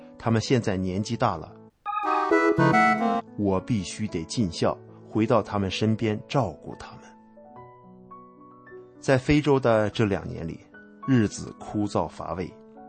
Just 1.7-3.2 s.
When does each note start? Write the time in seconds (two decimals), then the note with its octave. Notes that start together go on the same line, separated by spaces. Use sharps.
1.86 G#5 D#6
2.04 D#4 F#4 G4
2.31 E4 G#4 B4 E5
2.58 C#3 F3 A3 D#4 E4 B4
2.73 A3 E5 F#5
2.99 A#3 C4